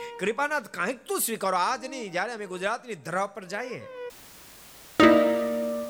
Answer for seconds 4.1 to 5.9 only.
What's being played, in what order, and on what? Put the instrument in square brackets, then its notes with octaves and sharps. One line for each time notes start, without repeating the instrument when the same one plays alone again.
[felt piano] A#3 D5 [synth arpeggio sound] D#4 E4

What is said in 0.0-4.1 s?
કૃપાનાથ કાંઈક તો સ્વીકારો. આજ નહીં જ્યારે અમે ગુજરાતની ધરા પર જઈએ,